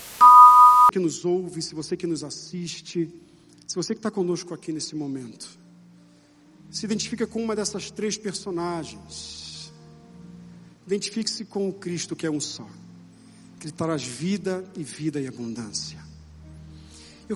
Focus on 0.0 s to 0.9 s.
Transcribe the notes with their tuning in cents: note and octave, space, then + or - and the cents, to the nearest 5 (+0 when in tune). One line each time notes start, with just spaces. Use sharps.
B5 +0 D#6 -10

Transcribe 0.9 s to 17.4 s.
que nos ouve, se você que nos assiste, se você que está conosco aqui nesse momento, se identifica com uma dessas três personagens. Identifique-se com o Cristo que é um só, que lhe traz vida e vida e abundância. Eu